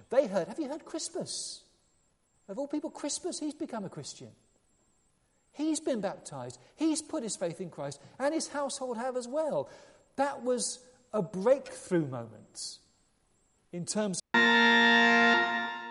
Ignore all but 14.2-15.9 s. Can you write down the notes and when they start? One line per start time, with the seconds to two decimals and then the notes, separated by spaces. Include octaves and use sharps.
14.34 A#3 F4 A5 A#5